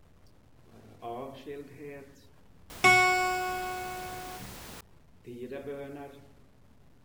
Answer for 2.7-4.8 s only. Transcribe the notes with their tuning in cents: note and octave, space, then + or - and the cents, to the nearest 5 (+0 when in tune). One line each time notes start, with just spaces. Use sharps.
F#4 -15 C#6 -5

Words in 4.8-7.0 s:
tideböner,